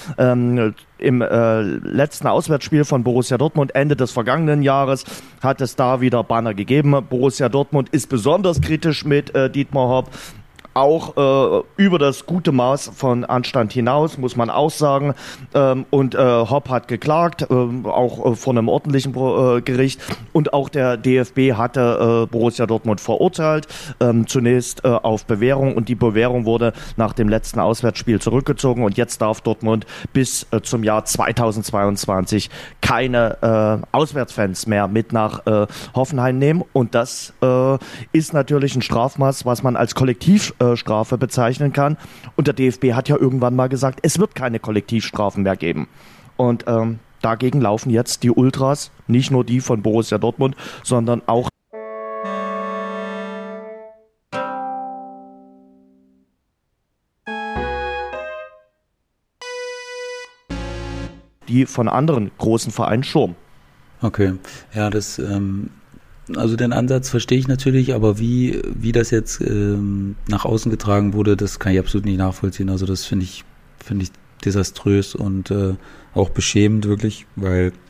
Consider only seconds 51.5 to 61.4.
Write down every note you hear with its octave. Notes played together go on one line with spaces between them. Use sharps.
A3 C#5
G3
G3 C4
A3 G#5
C2 B3 F#4 G#4 B4
C5 D#5
B4 B5
A1 F3 C#4